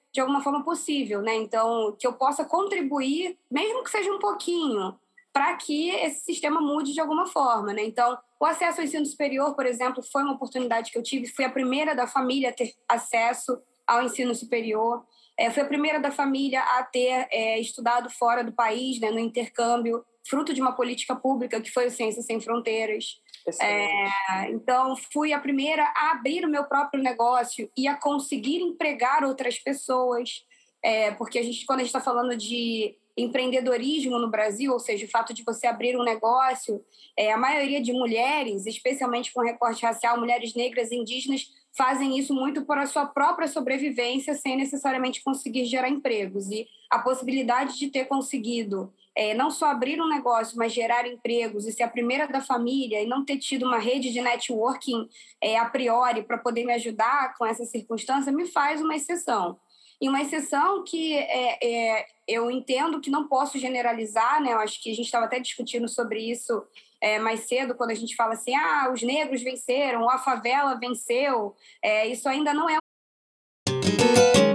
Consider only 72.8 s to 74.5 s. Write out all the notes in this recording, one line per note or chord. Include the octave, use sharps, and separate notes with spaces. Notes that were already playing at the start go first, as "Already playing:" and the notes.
C3
G#3 D#4 E4
A#3 B3 F#4 A4
B4 D#5 F5 F#5 A5
D#3 F#3 G#3 C#4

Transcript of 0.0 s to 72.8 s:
de alguma forma possível, né? Então, que eu possa contribuir, mesmo que seja um pouquinho, para que esse sistema mude de alguma forma, né? Então, o acesso ao ensino superior, por exemplo, foi uma oportunidade que eu tive, fui a primeira da família a ter acesso ao ensino superior. É, fui a primeira da família a ter é, estudado fora do país, né, no intercâmbio, fruto de uma política pública que foi o Ciências Sem Fronteiras. É, então, fui a primeira a abrir o meu próprio negócio e a conseguir empregar outras pessoas, é, porque a gente, quando a gente está falando de empreendedorismo no Brasil, ou seja, o fato de você abrir um negócio, é, a maioria de mulheres, especialmente com recorte racial, mulheres negras indígenas, fazem isso muito por a sua própria sobrevivência, sem necessariamente conseguir gerar empregos. E a possibilidade de ter conseguido é, não só abrir um negócio, mas gerar empregos e ser a primeira da família e não ter tido uma rede de networking é, a priori para poder me ajudar com essa circunstância, me faz uma exceção. E uma exceção que é, é, eu entendo que não posso generalizar, né? Eu acho que a gente estava até discutindo sobre isso é, mais cedo, quando a gente fala assim, ah, os negros venceram, a favela venceu. É, isso ainda não é